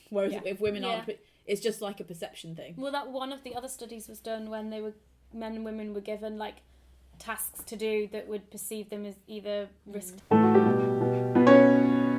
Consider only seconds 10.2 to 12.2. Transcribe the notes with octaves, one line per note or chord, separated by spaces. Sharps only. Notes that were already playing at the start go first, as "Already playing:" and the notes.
A2 E3 A3 A4
F#4
G3 G4
B2
B2
B2 B3 B4
C#4 C#5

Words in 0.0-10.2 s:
Whereas Yeah. if women aren't, it's just like a perception thing. Well, that one of the other studies was done when they were men and women were given like tasks to do that would perceive them as either risk mm.